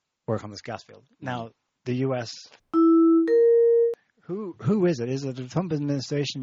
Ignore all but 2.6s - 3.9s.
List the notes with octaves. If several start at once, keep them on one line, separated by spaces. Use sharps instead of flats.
E4
A#4